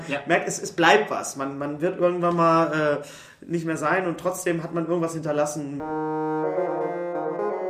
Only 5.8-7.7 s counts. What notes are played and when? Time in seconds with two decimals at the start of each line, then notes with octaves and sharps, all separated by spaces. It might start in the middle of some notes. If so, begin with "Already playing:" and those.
Already playing: D#3
6.44 F#3
6.56 F3
6.68 D#3
6.80 F3
7.14 D#3
7.26 F3
7.38 G#3
7.50 F#3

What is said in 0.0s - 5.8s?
Ja. merkt, es, es bleibt was. Man, man wird irgendwann mal äh, nicht mehr sein und trotzdem hat man irgendwas hinterlassen,